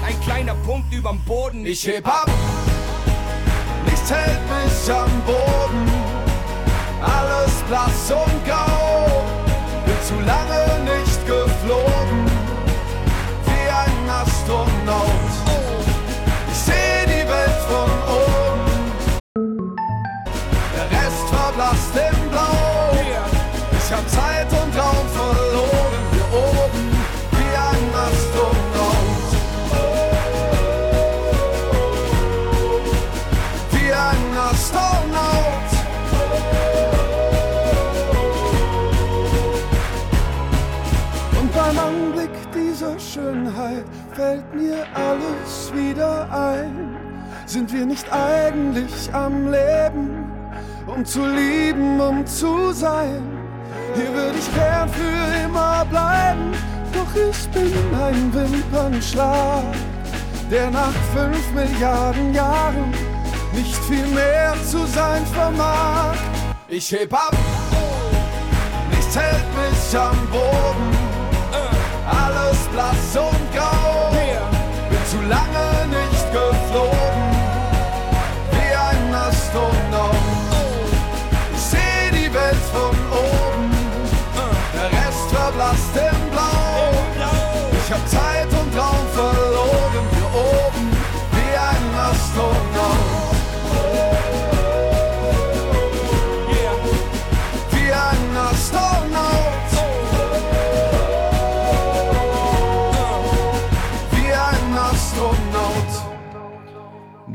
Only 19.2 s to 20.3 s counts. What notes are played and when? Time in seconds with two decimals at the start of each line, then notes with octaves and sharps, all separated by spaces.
19.36 A3
19.59 F#3
19.78 A5
19.89 A2
20.05 G5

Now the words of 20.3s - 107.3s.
der Rest verblasst im Blau. Ich hab Zeit und Raum verloren, hier oben, fällt mir alles wieder ein. Sind wir nicht eigentlich am Leben, um zu lieben, um zu sein? Hier würde ich gern für immer bleiben, doch ich bin ein Wimpernschlag, der nach fünf Milliarden Jahren nicht viel mehr zu sein vermag. Ich heb ab, nichts hält mich am Boden, alles blass